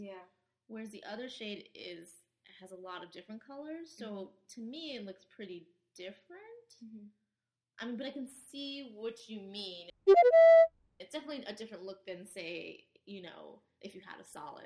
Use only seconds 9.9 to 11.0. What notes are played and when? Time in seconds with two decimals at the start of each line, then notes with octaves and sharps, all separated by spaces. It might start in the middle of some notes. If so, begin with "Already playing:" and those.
10.07 G4
10.15 F5
10.24 B4
10.32 E5